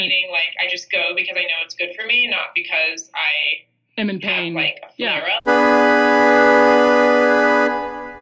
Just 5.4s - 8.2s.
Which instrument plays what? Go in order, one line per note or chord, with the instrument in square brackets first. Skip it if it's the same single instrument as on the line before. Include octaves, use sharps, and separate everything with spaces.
[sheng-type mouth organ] B3 D4 G#4 B4 B5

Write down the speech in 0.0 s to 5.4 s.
Meaning, like, I just go because I know it's good for me, not because I am in pain. Have, like a flare yeah.